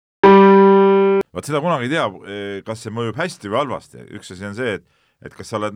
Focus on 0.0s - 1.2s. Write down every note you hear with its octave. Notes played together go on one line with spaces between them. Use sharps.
G3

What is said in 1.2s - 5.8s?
vot seda kunagi ei tea, kas see mõjub hästi või halvasti, üks asi on see, et et kas sa oled